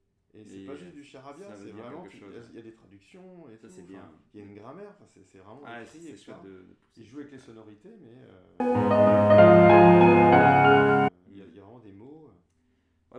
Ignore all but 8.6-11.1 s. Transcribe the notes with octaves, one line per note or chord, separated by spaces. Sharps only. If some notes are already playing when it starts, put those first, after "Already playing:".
Already playing: B3 G#5
G#2
D#5
G#2
D#5
F3 F5
F3 G#5
B3 G#5
C#3 F#5
G#3 F6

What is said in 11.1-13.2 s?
il y, a- il y a vraiment des mots. euh.